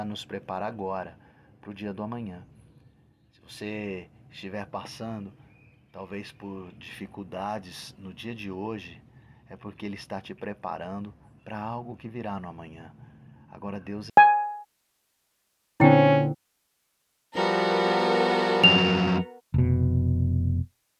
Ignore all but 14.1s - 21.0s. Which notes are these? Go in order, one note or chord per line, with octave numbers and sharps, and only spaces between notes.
G#5
A#2 D3 C4 C#4 E4 G5
F3 G3 B3 F#4 A#4
F2 F#3 F7
F1 B2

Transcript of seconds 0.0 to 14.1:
nos prepara agora para o dia do amanhã. Se você estiver passando, talvez por dificuldades no dia de hoje, é porque ele está te preparando para algo que virá no amanhã. Agora, Deus